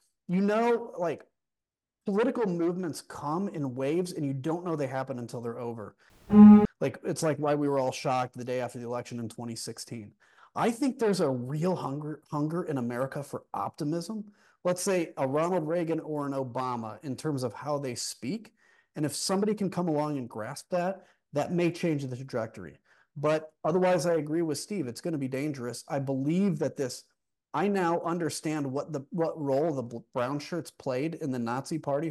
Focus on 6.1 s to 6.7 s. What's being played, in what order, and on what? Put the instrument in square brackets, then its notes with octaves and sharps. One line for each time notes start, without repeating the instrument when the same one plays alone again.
[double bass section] G#3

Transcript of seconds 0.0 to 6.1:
you know, like political movements come in waves and you don't know they happen until they're over.